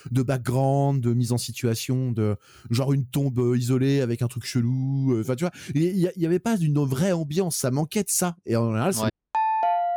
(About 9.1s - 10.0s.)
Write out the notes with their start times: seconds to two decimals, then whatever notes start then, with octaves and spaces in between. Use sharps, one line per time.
9.35 A5
9.63 F5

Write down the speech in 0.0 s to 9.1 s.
de background, de mise en situation, de genre une tombe euh, isolée avec un truc chelou. euh, Enfin, tu vois, il y, avait pas d'une vraie ambiance. Ça manquait de ça. Et en général, c'est Ouais.